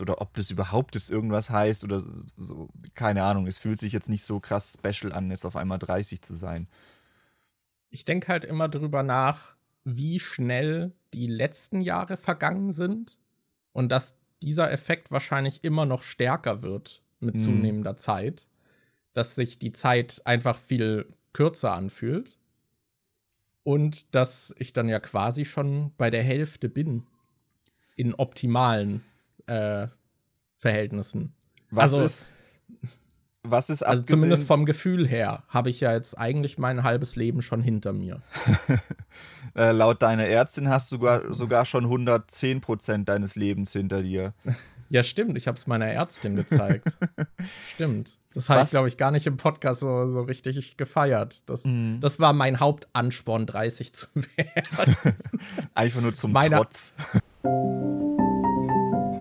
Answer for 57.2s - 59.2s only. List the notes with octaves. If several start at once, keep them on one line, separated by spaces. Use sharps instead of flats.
C3 F5
G3
D4
D4
C2 A5
C3
A#5
C3
A5
G3
G1 F5